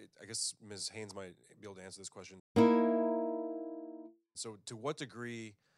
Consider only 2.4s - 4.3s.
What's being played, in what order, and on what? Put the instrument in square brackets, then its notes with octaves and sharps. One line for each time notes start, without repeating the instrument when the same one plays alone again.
[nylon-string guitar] A#3 D#4 E4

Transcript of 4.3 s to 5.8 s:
So, to what degree